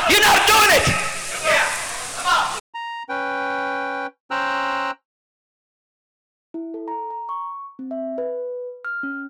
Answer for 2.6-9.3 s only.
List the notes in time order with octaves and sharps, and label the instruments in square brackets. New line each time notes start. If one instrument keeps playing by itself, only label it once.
[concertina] A#5
C#4 B4 G5
C#4 C5 G5 A#5 E6 F#6
[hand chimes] E4
A4
A#5
A#5
C#6
C4
E5
B4
F6
C#4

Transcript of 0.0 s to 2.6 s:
You're not doing it.